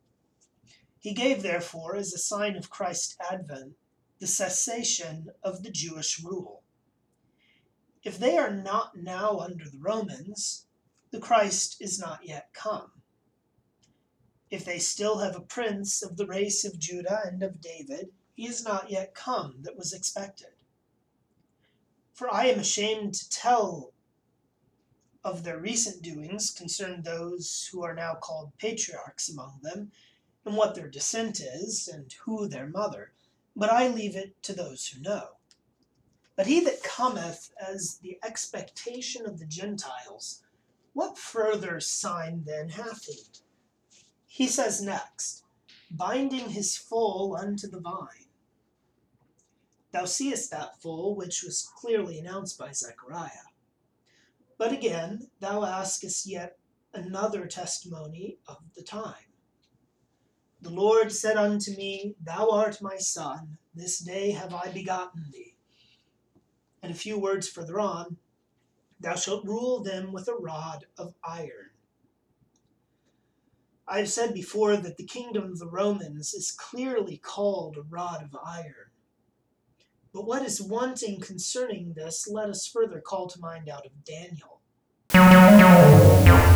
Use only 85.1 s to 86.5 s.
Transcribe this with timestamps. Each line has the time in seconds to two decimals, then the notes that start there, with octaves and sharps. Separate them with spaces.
85.14 F#3
85.31 F#3
85.48 G#3
85.59 F#3
85.70 F3
85.82 D3
85.93 G#2
86.04 F#2
86.26 F2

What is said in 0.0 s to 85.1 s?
He gave, therefore, as a sign of Christ's advent, the cessation of the Jewish rule. If they are not now under the Romans, the Christ is not yet come. If they still have a prince of the race of Judah and of David, he is not yet come that was expected. For I am ashamed to tell of their recent doings concern those who are now called patriarchs among them, and what their descent is, and who their mother, but I leave it to those who know. But he that cometh as the expectation of the Gentiles, what further sign then hath he? He says next, binding his foal unto the vine. Thou seest that foal which was clearly announced by Zechariah. But again, thou askest yet another testimony of the time. The Lord said unto me, Thou art my son, this day have I begotten thee. And a few words further on, Thou shalt rule them with a rod of iron. I have said before that the kingdom of the Romans is clearly called a rod of iron. But what is wanting concerning this, let us further call to mind out of Daniel.